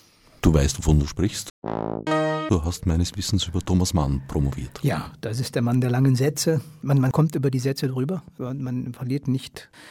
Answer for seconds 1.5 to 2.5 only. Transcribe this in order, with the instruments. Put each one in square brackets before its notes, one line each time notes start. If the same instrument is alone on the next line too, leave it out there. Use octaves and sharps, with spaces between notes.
[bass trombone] A1
[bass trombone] D#3 [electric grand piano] D#4 D#5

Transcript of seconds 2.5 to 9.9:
Du hast meines Wissens über Thomas Mann promoviert. Ja, das ist der Mann der langen Sätze. Man, man kommt über die Sätze drüber. Man verliert nicht